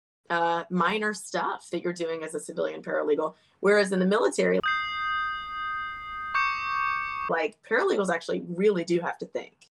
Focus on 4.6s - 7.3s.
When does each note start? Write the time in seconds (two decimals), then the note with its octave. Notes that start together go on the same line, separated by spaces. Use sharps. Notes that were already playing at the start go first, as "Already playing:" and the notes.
4.63 D#6 G6 C7
6.34 C#6 D6 G6 C#7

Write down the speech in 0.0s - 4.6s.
uh, minor stuff that you're doing as a civilian paralegal. Whereas in the military,